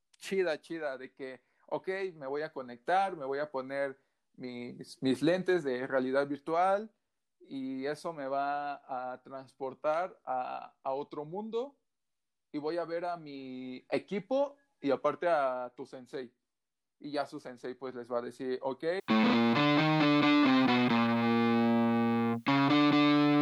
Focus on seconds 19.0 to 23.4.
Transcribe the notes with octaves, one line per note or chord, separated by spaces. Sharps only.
A2 A3
B3
A#2 A#3
D3 D4
D#3 D#4
D3 D4
D3 D4
C3 C4
B2 B3
A#2 A#3
C#3 C#4
D3 D4
D3 D4